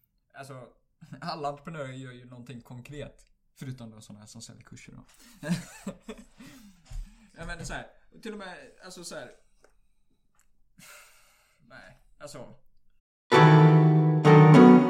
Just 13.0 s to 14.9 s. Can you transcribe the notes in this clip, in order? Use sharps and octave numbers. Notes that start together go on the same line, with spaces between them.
D#3 E3 F#4 G4 A4 B4
D3 D#3 F#3 A4 A#4
F#3 B3 C#4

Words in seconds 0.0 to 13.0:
Alltså, alla entreprenörer gör ju någonting konkret. Förutom då sådana här som säljer kurser då. jag menar så här, till och med, alltså så här. Nej, alltså.